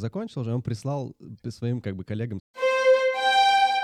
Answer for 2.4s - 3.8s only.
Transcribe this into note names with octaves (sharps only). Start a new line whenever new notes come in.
C5
G5